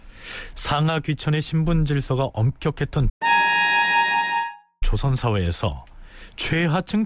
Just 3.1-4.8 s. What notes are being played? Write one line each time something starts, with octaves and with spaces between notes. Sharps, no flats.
G#5 A#5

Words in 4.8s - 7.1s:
조선 사회에서 최하층